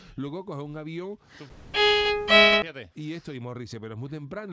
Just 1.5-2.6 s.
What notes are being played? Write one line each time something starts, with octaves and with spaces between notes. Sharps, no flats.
G#4
G#3 E5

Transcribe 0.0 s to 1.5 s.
luego coger un avión